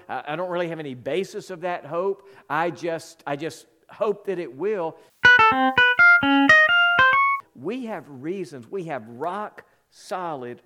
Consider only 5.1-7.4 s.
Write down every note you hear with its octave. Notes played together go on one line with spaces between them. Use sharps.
B4
A4
C4
B4
F5
C#4
D#5
F5
C5
C#6